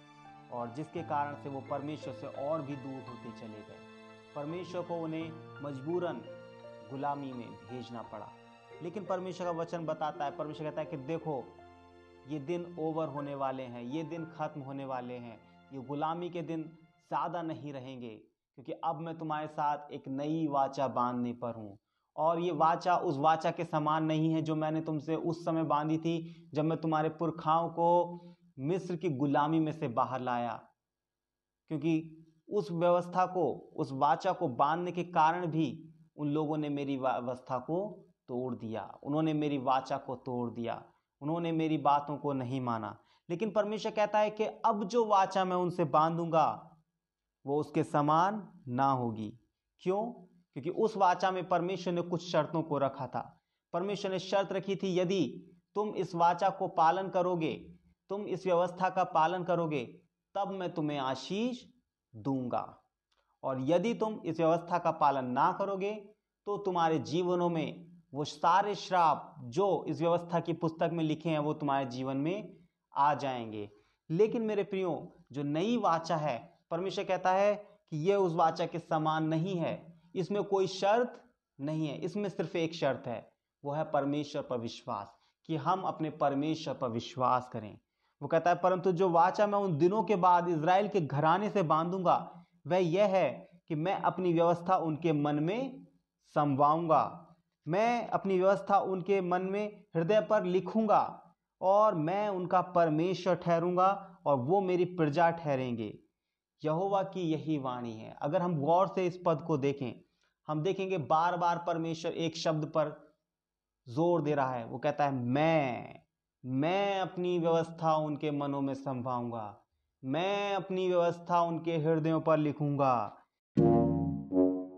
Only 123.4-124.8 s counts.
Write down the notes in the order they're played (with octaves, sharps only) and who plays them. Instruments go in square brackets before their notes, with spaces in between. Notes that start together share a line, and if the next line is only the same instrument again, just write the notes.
[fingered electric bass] F2 D#3 G#3 C#4 [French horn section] A#2
[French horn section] F#2